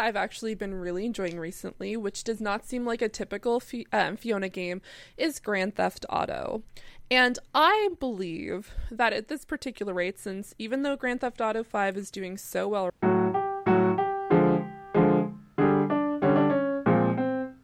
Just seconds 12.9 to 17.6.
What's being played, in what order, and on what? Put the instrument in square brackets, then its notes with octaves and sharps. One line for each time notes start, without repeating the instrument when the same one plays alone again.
[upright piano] A2 F#3 F#4
G4
A2 F#3 F#4
G4
D3 F3 G#3
D3 F3 G#3
D3 G3 G#4
D4
D3 G3 C#4
D4
C#4
A#2 F3 G#3 C4
C4